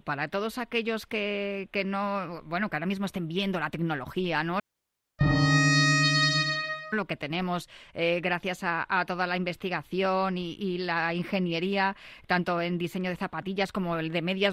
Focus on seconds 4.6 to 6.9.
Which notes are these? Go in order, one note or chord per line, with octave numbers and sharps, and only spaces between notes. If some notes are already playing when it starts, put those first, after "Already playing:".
D3 D#3 C#4 D#5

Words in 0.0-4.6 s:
Para todos aquellos que, que no, bueno, que ahora mismo estén viendo la tecnología, ¿no?